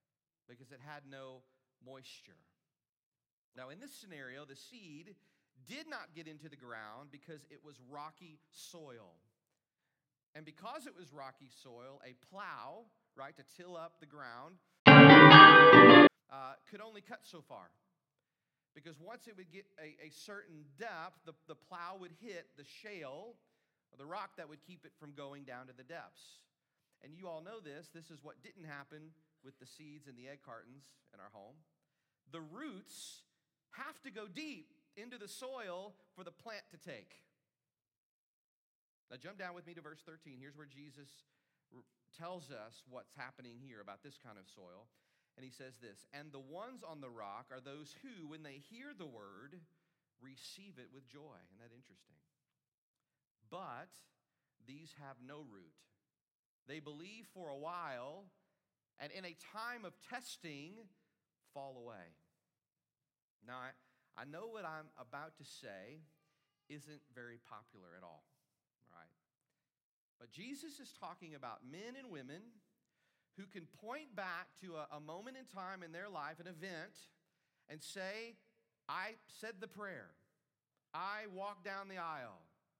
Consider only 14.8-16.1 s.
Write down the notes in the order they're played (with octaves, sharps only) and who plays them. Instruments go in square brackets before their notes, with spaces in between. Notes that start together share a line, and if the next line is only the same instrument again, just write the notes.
[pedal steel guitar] D3 C#4 G5
D#3 G4 B4
D#4 G#4 D6 G6
B4
D4 D#4 G4
F4 G#4 C#5 D5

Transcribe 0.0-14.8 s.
because it had no moisture. Now, in this scenario, the seed did not get into the ground because it was rocky soil. And because it was rocky soil, a plow, right, to till up the ground,